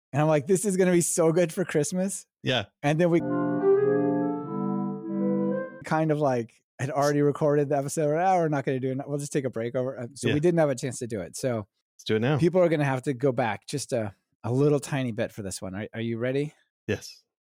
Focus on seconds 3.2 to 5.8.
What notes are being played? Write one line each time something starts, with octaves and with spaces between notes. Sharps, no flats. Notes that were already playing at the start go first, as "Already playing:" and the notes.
Already playing: C3 F3 A#3 D4
F4
F#4
G4
C3 F3 A#3 D4 G#4
G#4
A4
D3 G3 B3 E4
D3 G3 B3 E4
B4
B4
C5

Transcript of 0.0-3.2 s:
and I'm like, this is going to be so good for Christmas. yeah, And then we